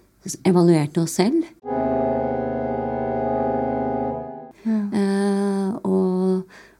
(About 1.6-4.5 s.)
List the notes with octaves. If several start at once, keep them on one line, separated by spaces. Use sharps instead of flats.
D#2 C3 B3 C4 G#4